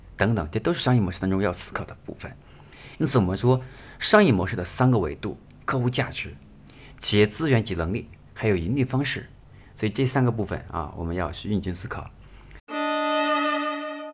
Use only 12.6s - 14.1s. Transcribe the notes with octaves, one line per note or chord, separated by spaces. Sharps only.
D4 D#5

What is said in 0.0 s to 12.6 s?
等等，这都是商业模式当中要思考的部分。因此，我们说商业模式的三个维度：客户价值、企业资源及能力，还有盈利方式。所以这三个部分啊，我们要去认真思考。